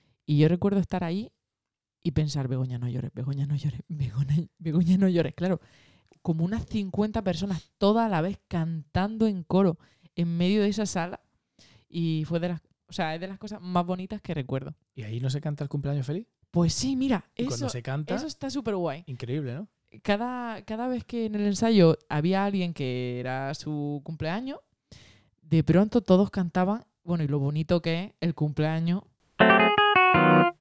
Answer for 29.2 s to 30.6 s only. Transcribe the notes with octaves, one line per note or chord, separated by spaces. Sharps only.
F#3 A3 C4
G4
G#4
G#4
F#4
D#3 F#3 B3 F4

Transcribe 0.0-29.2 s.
Y yo recuerdo estar ahí y pensar, Begoña, no llores, Begoña, no llores, Begoña, Begoña, no llores. Claro, como unas 50 personas todas a la vez cantando en coro en medio de esa sala. Y fue de las, o sea, es de las cosas más bonitas que recuerdo. ¿Y ahí no se canta el cumpleaños feliz? Pues sí, mira, Y cuando eso, se canta, eso está súper guay. increíble, ¿no? Cada, cada vez que en el ensayo había alguien que era su cumpleaños, de pronto todos cantaban, bueno, y lo bonito que es el cumpleaños